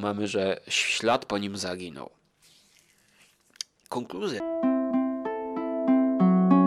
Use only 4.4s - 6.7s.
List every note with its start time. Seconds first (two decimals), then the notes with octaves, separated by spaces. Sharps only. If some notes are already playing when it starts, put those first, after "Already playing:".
Already playing: E4
4.63 C4
4.93 C4
5.25 A4
5.56 E4
5.87 C4
6.20 F#3
6.50 C#4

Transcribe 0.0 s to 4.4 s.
mamy, że ślad po nim zaginął. Konkluzja